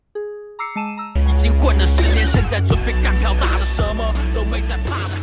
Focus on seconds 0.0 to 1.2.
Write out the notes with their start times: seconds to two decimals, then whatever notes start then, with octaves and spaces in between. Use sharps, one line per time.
0.15 G#4
0.59 A#5 D6 E6 C7 C#7
0.76 G#3 A5 D#7 E7
0.97 A#5 E6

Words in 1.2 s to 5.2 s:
已经混了十年，现在准备干票大的，什么都没在怕的。